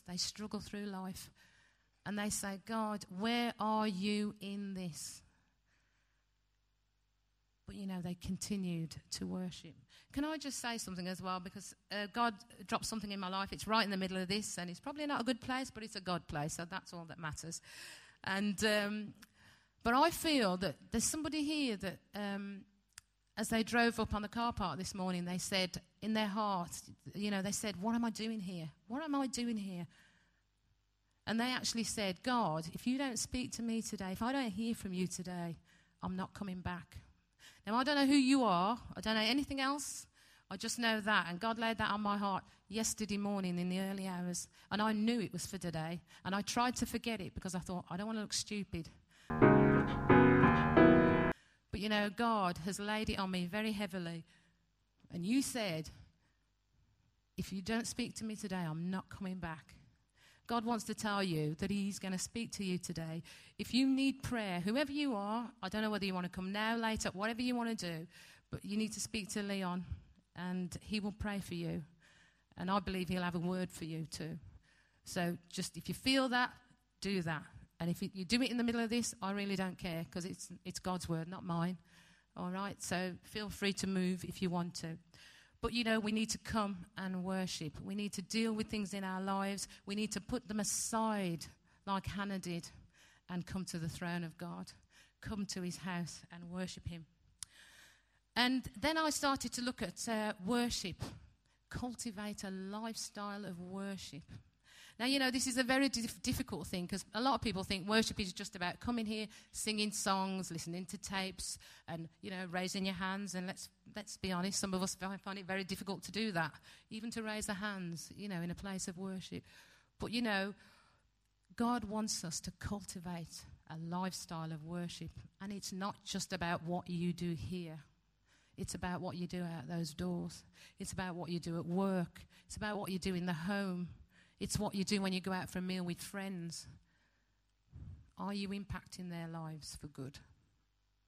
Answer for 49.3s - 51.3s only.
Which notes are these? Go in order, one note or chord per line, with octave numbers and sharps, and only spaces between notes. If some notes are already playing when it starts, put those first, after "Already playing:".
Already playing: D#2
C#3 G#3 D#4 F#4
F#1
F#2 C#3 F#3 B3
D#2
D#3 F#3 B3 E4